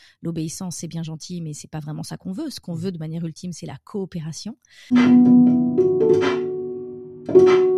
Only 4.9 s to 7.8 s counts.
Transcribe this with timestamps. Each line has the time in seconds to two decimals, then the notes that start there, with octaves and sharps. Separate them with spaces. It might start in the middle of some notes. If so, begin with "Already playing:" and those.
Already playing: B3
5.05 B3
5.26 B3
5.47 E4
5.78 F#4
6.00 A4
6.09 F#4
7.29 E4
7.35 F#4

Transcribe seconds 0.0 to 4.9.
l'obéissance c'est bien gentil, mais c'est pas vraiment ça qu'on veut. Ce qu'on veut de manière ultime, c'est la coopération.